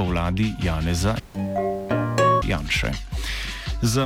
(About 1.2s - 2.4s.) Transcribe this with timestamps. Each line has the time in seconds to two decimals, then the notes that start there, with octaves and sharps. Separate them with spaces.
1.34 G2 G#5
1.56 G4 F5
1.91 A#2 D4 B4 D#5
2.18 E3 F#4 C#5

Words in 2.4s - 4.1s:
Janše. Za